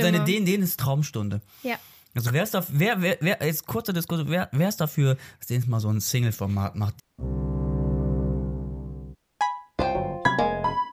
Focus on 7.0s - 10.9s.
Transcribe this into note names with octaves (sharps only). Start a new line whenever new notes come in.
C2 D3
G#5 B5
C2 F#2 C#3 F4 C5 G5
G1 F#2 F#3
C3 F#3 G3 B5 G#6
F1 G#3 A#3
B5